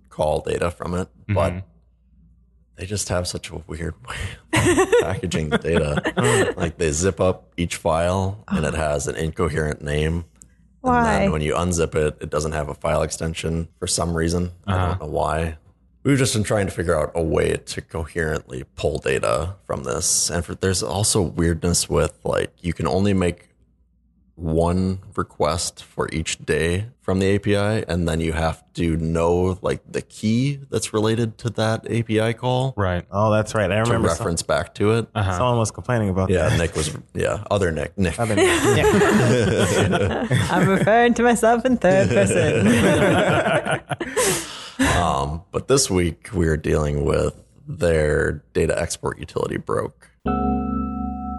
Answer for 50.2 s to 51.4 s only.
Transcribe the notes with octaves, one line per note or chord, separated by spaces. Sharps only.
C#2 G#3 A#3 C4 F#5 E6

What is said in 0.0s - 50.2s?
call data from it, but Mm-hmm. They just have such a weird way of packaging the data. like they zip up each file and it has an incoherent name. And Why? then when you unzip it, it doesn't have a file extension for some reason. I Uh-huh. don't know why. We've just been trying to figure out a way to coherently pull data from this. And for, there's also weirdness with like you can only make one request for each day from the API, and then you have to know like the key that's related to that API call Right. oh, that's right. I to remember some- reference back to it. Uh-huh. someone was complaining about Yeah, that. Nick was yeah, other Nick. Nick. I've been. I'm referring to myself in third person. Um, but this week we were dealing with their data export utility broke.